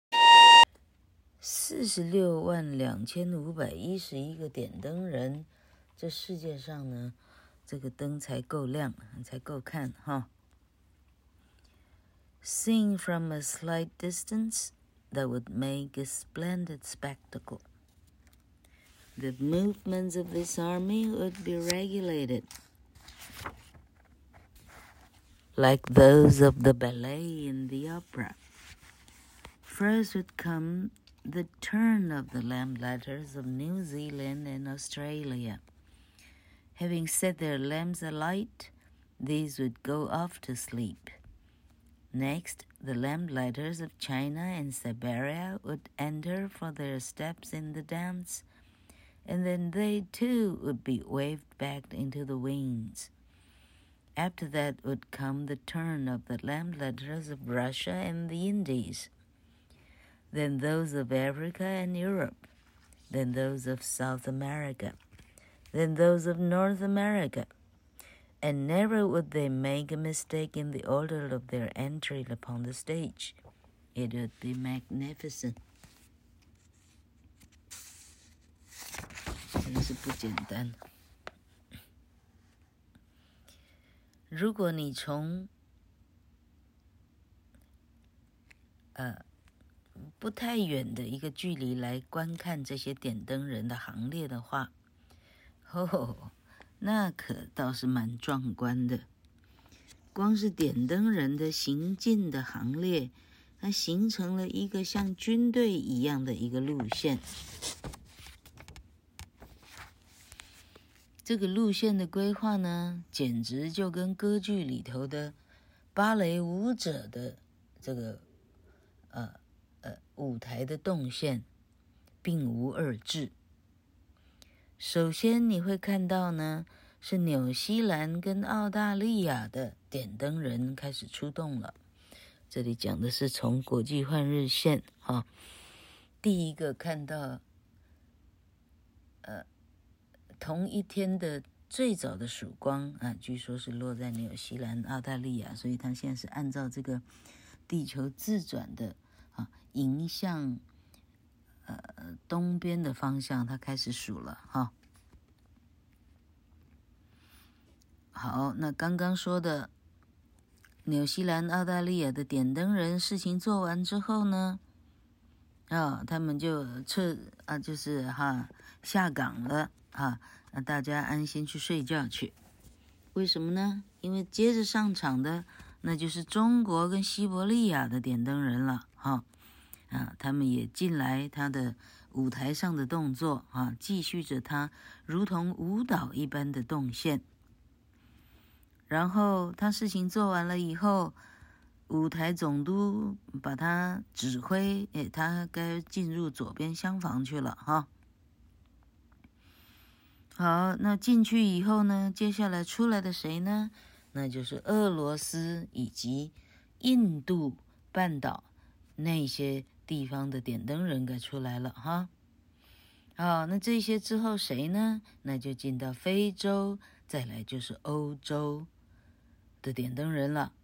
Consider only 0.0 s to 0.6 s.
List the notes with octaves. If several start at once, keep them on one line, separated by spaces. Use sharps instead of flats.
A#5